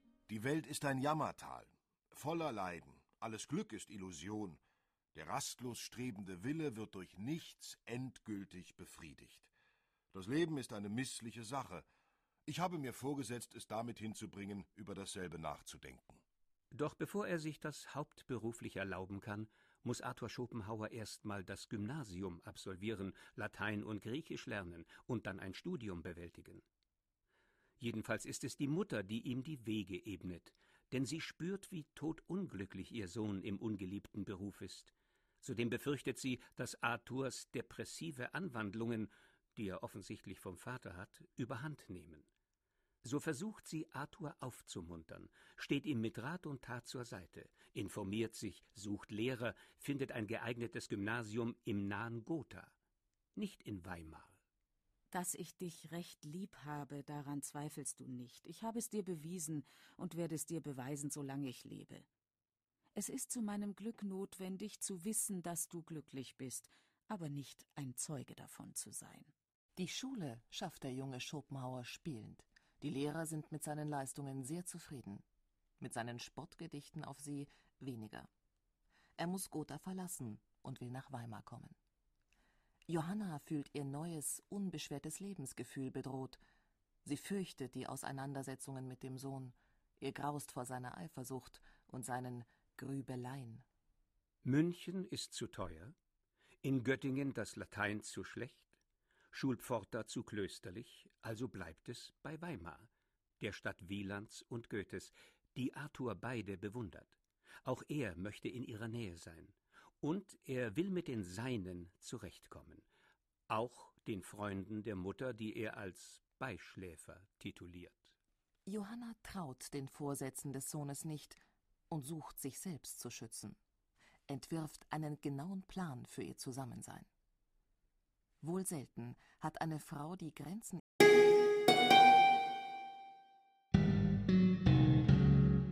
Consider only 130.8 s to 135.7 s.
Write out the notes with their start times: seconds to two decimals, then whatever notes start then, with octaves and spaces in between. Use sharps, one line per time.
131.00 G#4
131.68 F#5
131.90 G5
133.74 G#1 G3
134.28 F#3
134.66 D#1 C2 D#3
135.08 C#2 C#3 F#3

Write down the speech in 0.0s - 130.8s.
Die Welt ist ein Jammertal, voller Leiden, alles Glück ist Illusion, der rastlos strebende Wille wird durch nichts endgültig befriedigt. Das Leben ist eine missliche Sache. Ich habe mir vorgesetzt, es damit hinzubringen, über dasselbe nachzudenken. Doch bevor er sich das hauptberuflich erlauben kann, muss Arthur Schopenhauer erstmal das Gymnasium absolvieren, Latein und Griechisch lernen und dann ein Studium bewältigen. Jedenfalls ist es die Mutter, die ihm die Wege ebnet, denn sie spürt, wie todunglücklich ihr Sohn im ungeliebten Beruf ist. Zudem befürchtet sie, dass Arthurs depressive Anwandlungen die er offensichtlich vom Vater hat, überhand nehmen. So versucht sie, Arthur aufzumuntern, steht ihm mit Rat und Tat zur Seite, informiert sich, sucht Lehrer, findet ein geeignetes Gymnasium im nahen Gotha, nicht in Weimar. Dass ich dich recht lieb habe, daran zweifelst du nicht. Ich habe es dir bewiesen und werde es dir beweisen, solange ich lebe. Es ist zu meinem Glück notwendig, zu wissen, dass du glücklich bist, aber nicht ein Zeuge davon zu sein. Die Schule schafft der junge Schopenhauer spielend. Die Lehrer sind mit seinen Leistungen sehr zufrieden. Mit seinen Spottgedichten auf sie weniger. Er muss Gotha verlassen und will nach Weimar kommen. Johanna fühlt ihr neues, unbeschwertes Lebensgefühl bedroht. Sie fürchtet die Auseinandersetzungen mit dem Sohn. Ihr graust vor seiner Eifersucht und seinen Grübeleien. München ist zu teuer, in Göttingen das Latein zu schlecht, Schulpforta zu klösterlich, also bleibt es bei Weimar, der Stadt Wielands und Goethes, die Arthur beide bewundert. Auch er möchte in ihrer Nähe sein. Und er will mit den Seinen zurechtkommen. Auch den Freunden der Mutter, die er als Beischläfer tituliert. Johanna traut den Vorsätzen des Sohnes nicht und sucht sich selbst zu schützen, entwirft einen genauen Plan für ihr Zusammensein. Wohl selten hat eine Frau die Grenzen